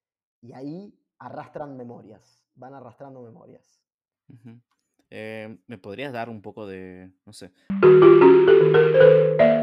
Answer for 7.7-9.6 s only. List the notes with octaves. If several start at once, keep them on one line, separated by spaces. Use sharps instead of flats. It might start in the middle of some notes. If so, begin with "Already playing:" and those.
Already playing: G3
D#3 F#4 G#4
F4 G4
C#4 F#4 G#4
G4 A4
D#3
G#4 A#4
C5
D#3 A4 B4
A#3 D5 E5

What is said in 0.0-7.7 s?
Y ahí arrastran memorias, van arrastrando memorias. Eh, ¿Me podrías dar un poco de, no sé,